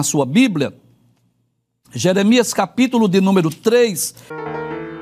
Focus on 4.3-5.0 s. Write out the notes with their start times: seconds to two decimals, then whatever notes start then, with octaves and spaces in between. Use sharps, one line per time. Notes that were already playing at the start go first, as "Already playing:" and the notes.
Already playing: D#3 A#4
4.38 A4
4.46 D#2
4.54 A#4
4.70 E3 A4